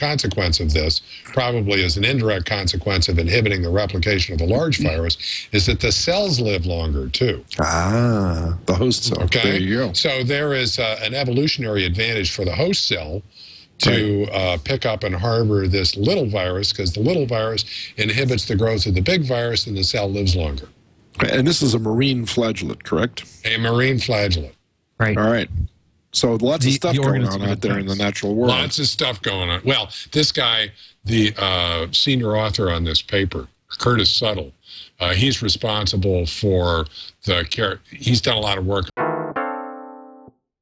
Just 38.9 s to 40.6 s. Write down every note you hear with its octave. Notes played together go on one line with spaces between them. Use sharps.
D#3 E3 A3 F4 F#4 B4
C4 D4 A4 C#5 F5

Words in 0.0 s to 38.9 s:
consequence of this, probably as an indirect consequence of inhibiting the replication of a large virus, is that the cells live longer too. ah the host cell Okay. there you go So there is uh, an evolutionary advantage for the host cell to uh, pick up and harbor this little virus because the little virus inhibits the growth of the big virus and the cell lives longer. and this is a marine flagellate correct A marine flagellate. Right. All right. So lots The- of stuff going on out there in the natural world. Lots of stuff going on. Well, this guy, the uh, senior author on this paper, Curtis Suttle, uh, he's responsible for the char- he's done a lot of work